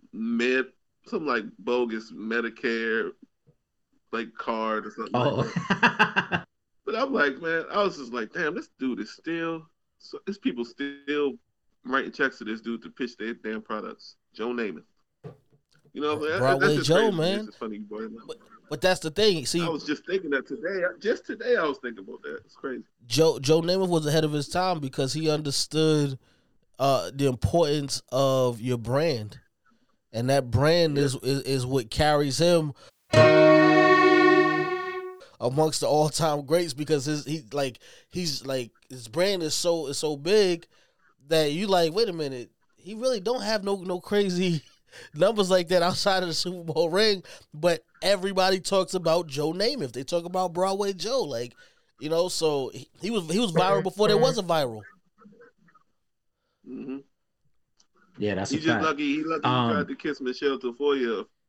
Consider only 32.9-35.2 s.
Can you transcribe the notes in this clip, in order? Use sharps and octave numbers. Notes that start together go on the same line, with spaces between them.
D#3 D#4 F#4